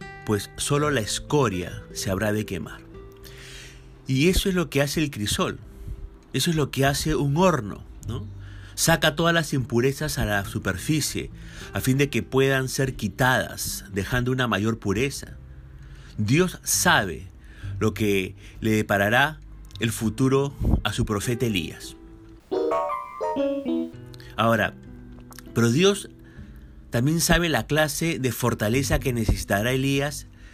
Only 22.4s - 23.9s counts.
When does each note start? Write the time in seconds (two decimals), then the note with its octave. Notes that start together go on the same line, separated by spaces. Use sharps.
22.52 D#4 F#4 G4 A#4 B4 D#5
22.71 D5 E5 F#5 A#5 C#6 D#6
22.89 B5 C6 D6
23.21 A4 C5 D#5 A#5
23.36 C#4 D4 C#5
23.66 B3 E4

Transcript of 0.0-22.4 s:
pues solo la escoria se habrá de quemar. Y eso es lo que hace el crisol, eso es lo que hace un horno, ¿no? Saca todas las impurezas a la superficie a fin de que puedan ser quitadas, dejando una mayor pureza. Dios sabe lo que le deparará el futuro a su profeta Elías.